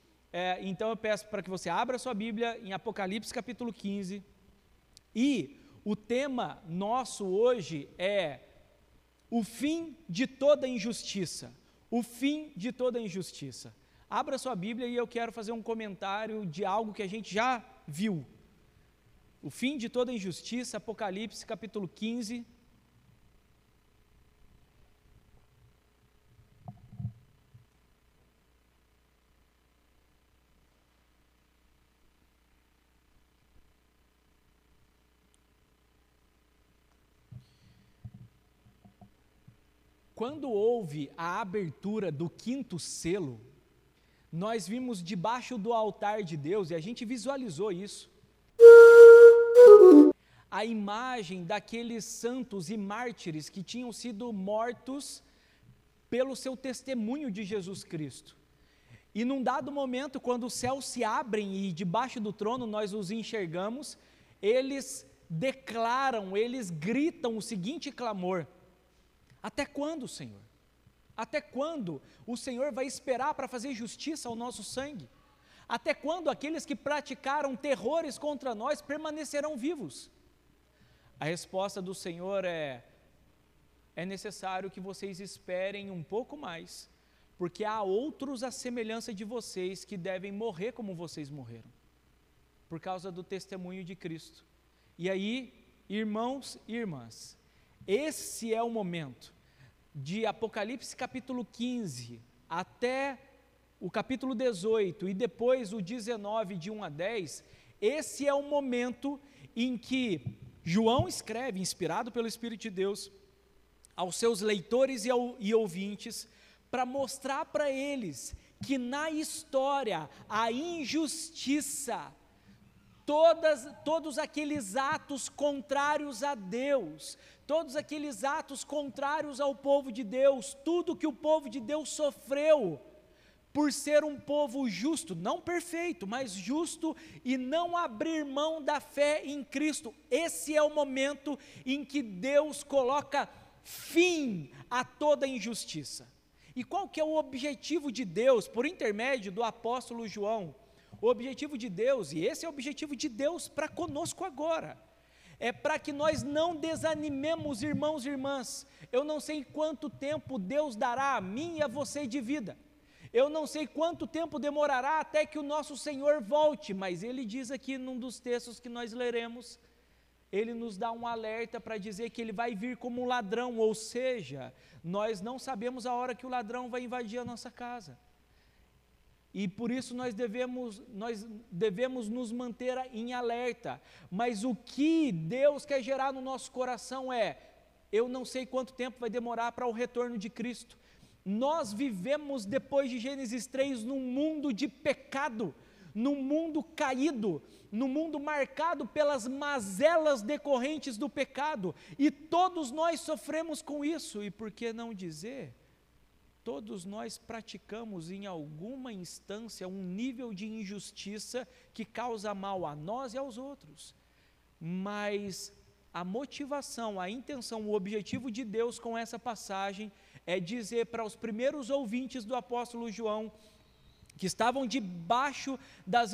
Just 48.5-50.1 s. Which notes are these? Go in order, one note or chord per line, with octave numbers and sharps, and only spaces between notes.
A#4
B4
G#4
F#4
D4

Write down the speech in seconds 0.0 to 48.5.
É, então eu peço para que você abra sua Bíblia em Apocalipse capítulo 15. E o tema nosso hoje é o fim de toda injustiça. O fim de toda injustiça. Abra sua Bíblia e eu quero fazer um comentário de algo que a gente já viu. O fim de toda injustiça, Apocalipse capítulo 15, Quando houve a abertura do quinto selo, nós vimos debaixo do altar de Deus, e a gente visualizou isso,